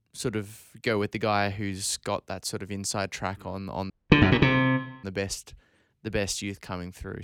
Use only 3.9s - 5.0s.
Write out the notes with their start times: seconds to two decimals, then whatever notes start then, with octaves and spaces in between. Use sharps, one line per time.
4.12 D3
4.22 F#2
4.32 A#2
4.42 C3